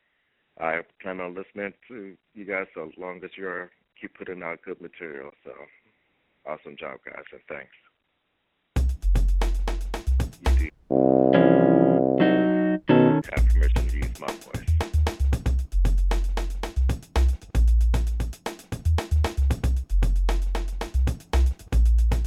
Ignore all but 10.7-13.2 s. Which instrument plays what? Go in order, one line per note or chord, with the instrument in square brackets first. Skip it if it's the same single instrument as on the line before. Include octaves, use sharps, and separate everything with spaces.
[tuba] C2
[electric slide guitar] E3 F3 C#4
F#3 D#4 F#4
[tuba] B2 [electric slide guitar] D#3 C#4 A4